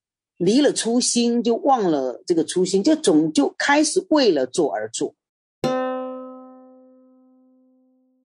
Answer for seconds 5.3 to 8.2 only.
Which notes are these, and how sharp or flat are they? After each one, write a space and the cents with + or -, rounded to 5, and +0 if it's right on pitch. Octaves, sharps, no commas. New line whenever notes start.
C4 -30 D5 +0